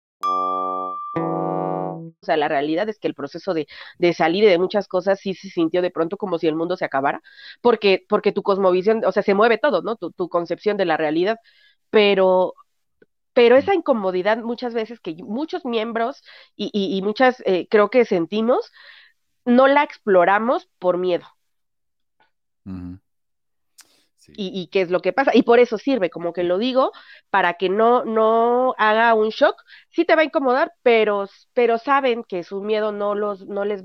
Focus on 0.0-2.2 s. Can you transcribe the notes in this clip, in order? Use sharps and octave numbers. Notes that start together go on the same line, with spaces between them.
F#2 D6
F#2 E3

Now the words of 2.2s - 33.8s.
sea, la realidad es que el proceso de, de salir de muchas cosas sí se sintió de pronto como si el mundo se acabara, porque, porque tu cosmovisión, o sea, se mueve todo, ¿no? Tu, tu concepción de la realidad, pero pero esa incomodidad muchas veces que muchos miembros y, muchas eh, creo que sentimos, no la exploramos por miedo. y, qué es lo que pasa. Y por eso sirve, como que lo digo, para que no, no haga un shock. Sí te va a incomodar, pero, pero saben que su miedo no, los, no les